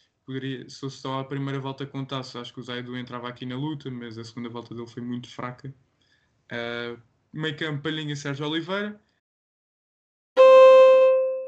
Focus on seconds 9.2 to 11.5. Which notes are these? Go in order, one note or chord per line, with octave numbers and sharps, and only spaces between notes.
C5